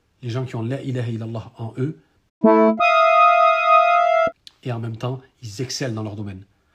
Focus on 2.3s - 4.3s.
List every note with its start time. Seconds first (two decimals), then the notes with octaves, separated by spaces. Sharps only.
2.44 A3 E4
2.80 E5 F5 D#6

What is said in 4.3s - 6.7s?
et en même temps, ils excellent dans leur domaine.